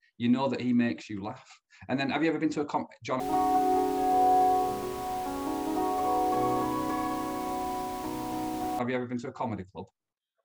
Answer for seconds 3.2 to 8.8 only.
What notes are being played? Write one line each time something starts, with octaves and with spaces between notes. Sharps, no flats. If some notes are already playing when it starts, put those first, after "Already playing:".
Already playing: C#3 F#3
D#4 F#4
F#4
G#4
C#5
B4
C#5
C#5
B2 G#3 G#4
F#4
C#4
D#4
D#4
F#4
C#5
B4
B2 F#3 C#5
B4 C#5
C#5
B2 F#3 D#4
D#4
F#4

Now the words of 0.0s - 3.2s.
You know that he makes you laugh. And then, have you ever been to a com- John?